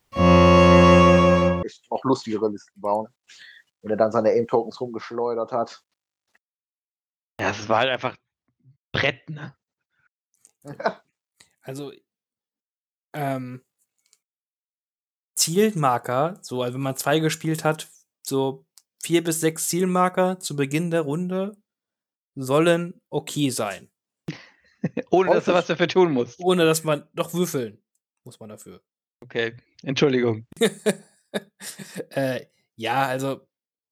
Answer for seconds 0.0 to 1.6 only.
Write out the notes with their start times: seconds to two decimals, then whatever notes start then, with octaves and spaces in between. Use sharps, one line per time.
0.16 F2 C#5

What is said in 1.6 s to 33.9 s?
echt noch lustigere Listen bauen. Wenn er dann seine Aim-Tokens rumgeschleudert hat. Ja, es war halt einfach Brett, ne? also, ähm, Zielmarker, so, also wenn man zwei gespielt hat, so vier bis sechs Zielmarker zu Beginn der Runde sollen okay sein. Ohne dass du was dafür tun musst. Ohne dass man doch würfeln muss man dafür. Okay, Entschuldigung. äh, ja, also